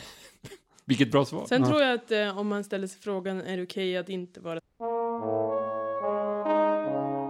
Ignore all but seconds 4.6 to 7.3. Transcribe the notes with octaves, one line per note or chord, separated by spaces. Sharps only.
A#3
A2
C#5
G#3
D#4
C#3